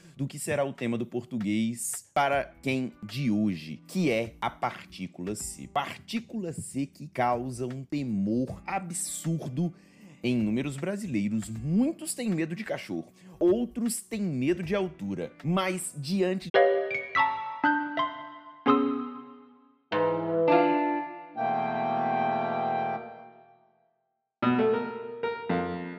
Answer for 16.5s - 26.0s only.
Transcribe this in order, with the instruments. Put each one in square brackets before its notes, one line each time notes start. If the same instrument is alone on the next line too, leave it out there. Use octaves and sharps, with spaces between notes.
[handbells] G4 B4 C#5 D#5 F5
C#7 D7
A5 A#5 C#6 E6 B6
D4 F#6 G6
E5 C6
B3 C#4 G#4 C6 D#6 E6
[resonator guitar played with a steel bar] G#2 [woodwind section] E3
[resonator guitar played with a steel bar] D4 E4 F4
[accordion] E2 B2 A3 A#3 G5
[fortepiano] B2
A3
A#4
A#4
F2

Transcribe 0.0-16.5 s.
do que será o tema do português para quem de hoje, que é a partícula C. Partícula C que causa um temor absurdo em números brasileiros, muitos têm medo de cachorro, outros têm medo de altura, mas diante